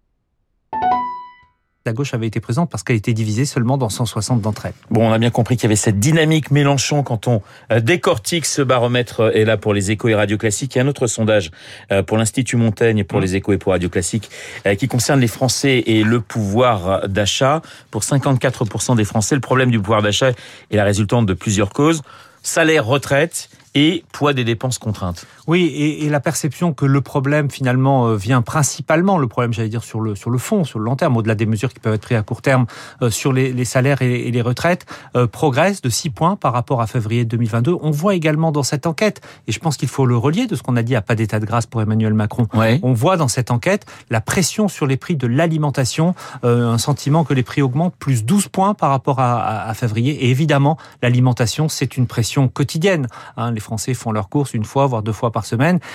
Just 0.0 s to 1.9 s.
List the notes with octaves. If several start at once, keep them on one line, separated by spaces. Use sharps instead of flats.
A5
F#5
B5